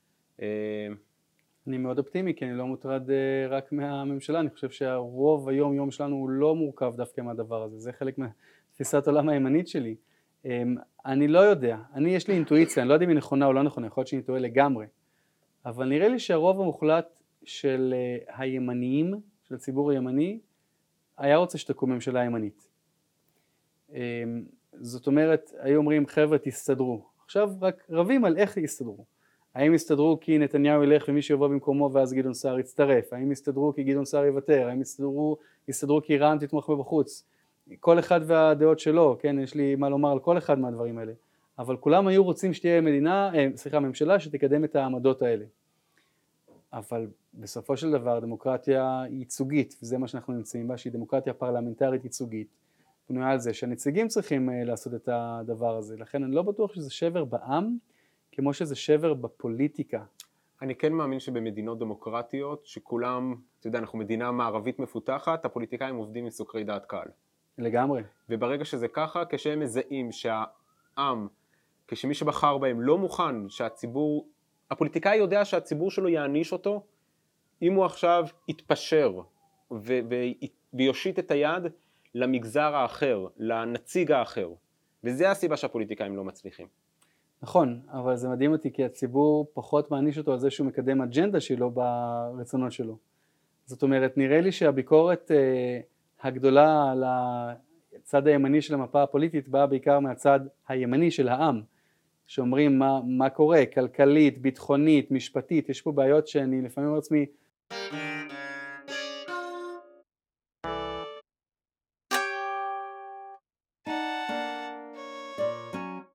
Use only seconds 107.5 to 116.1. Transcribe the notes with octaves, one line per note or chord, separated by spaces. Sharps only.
G3 A#3
D3 D#3
C#3
C#4 G#4 D5
F4
C2 E3 A4 D5
G4 C#5 G5
D#4 D5 F#5 A5
A#3 D4
C#5
A#2 D5
F#3 C#4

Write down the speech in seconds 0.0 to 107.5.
אה, אני מאוד אופטימי כי אני לא מוטרד אה, רק מהממשלה, אני חושב שהרוב היום יום שלנו הוא לא מורכב דווקא מהדבר הזה, זה חלק מתפיסת עולם הימנית שלי. אני לא יודע, אני יש לי אינטואיציה, אני לא יודע אם היא נכונה או לא נכונה, יכול להיות שאני טועה לגמרי, אבל נראה לי שהרוב המוחלט של אה, הימניים, של הציבור הימני, היה רוצה שתקום ממשלה ימנית. אמ, זאת אומרת, היו אומרים חבר'ה תסתדרו, עכשיו רק רבים על איך יסתדרו. האם יסתדרו כי נתניהו ילך ומי שיבוא במקומו ואז גדעון סער יצטרף? האם יסתדרו כי גדעון סער יוותר? האם יסתדרו, יסתדרו כי רע"מ תתמוך מבחוץ? כל אחד והדעות שלו, כן, יש לי מה לומר על כל אחד מהדברים האלה. אבל כולם היו רוצים שתהיה מדינה, אה, סליחה, ממשלה שתקדם את העמדות האלה. אבל בסופו של דבר דמוקרטיה ייצוגית, וזה מה שאנחנו נמצאים בה, שהיא דמוקרטיה פרלמנטרית ייצוגית, בנויה על זה שהנציגים צריכים אה, לעשות את הדבר הזה, לכן אני לא בטוח שזה שבר בעם, כמו שזה שבר בפוליטיקה. אני כן מאמין שבמדינות דמוקרטיות, שכולם, אתה יודע, אנחנו מדינה מערבית מפותחת, הפוליטיקאים עובדים עם סוקרי דעת קהל. לגמרי. וברגע שזה ככה, כשהם מזהים שהעם, כשמי שבחר בהם לא מוכן שהציבור, הפוליטיקאי יודע שהציבור שלו יעניש אותו, אם הוא עכשיו יתפשר ו- ו- ויושיט את היד למגזר האחר, לנציג האחר. וזה הסיבה שהפוליטיקאים לא מצליחים. נכון, אבל זה מדהים אותי כי הציבור פחות מעניש אותו על זה שהוא מקדם אג'נדה שלו ברצונות שלו. זאת אומרת, נראה לי שהביקורת אה, הגדולה על הצד הימני של המפה הפוליטית באה בעיקר מהצד הימני של העם, שאומרים מה, מה קורה, כלכלית, ביטחונית, משפטית, יש פה בעיות שאני לפעמים אומר לעצמי,